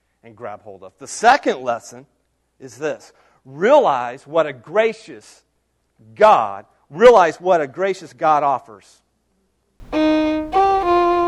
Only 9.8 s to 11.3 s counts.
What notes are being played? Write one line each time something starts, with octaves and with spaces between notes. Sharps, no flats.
D#4
G4
F4